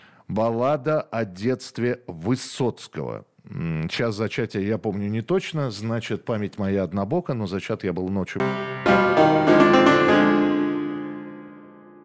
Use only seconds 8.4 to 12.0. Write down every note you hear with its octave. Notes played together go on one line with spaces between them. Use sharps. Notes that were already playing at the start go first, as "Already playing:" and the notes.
Already playing: C3 G3 G4
B2 F3 G3 F4
D#3 D#4
D3 F3 G#3 D#4
D4
C4
D3 D4
D3 F3 G#3 G#4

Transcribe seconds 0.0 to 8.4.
баллада о детстве Высоцкого. Час зачатия я помню не точно, значит, память моя однобока, но зачат я был ночью